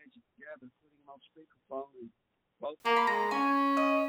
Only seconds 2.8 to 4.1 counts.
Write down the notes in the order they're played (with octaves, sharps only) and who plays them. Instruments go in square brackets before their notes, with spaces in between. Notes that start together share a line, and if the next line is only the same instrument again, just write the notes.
[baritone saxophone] A#3 [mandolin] A#5
[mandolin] B5
[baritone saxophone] G#3 [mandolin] A#5
[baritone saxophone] C#4 [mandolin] G#5
[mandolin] D#5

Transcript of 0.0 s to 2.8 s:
agent together, putting him on speakerphone, and both